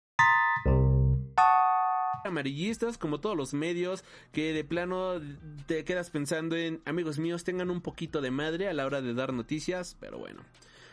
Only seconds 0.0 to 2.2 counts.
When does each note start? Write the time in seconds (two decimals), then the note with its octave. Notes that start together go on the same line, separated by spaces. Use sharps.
0.19 A#5 C6 D#6 A6 B6
0.66 C2 C3
1.38 F#5 A5 C#6 D#6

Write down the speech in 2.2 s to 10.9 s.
amarillistas como todos los medios que de plano te quedas pensando en amigos míos tengan un poquito de madre a la hora de dar noticias, pero bueno.